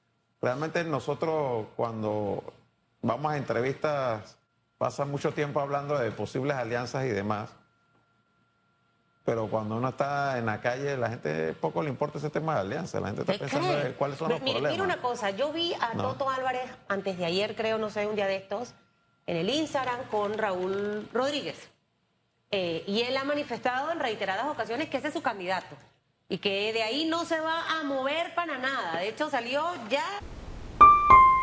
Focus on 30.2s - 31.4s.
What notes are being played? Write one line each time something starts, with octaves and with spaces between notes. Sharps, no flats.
D6
C6